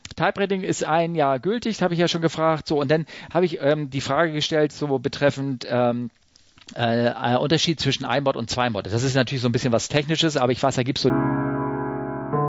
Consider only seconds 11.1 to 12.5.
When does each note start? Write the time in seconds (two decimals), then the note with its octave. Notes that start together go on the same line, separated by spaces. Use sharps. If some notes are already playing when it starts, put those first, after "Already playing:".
Already playing: C#2 B2 C#4 E4
12.33 D3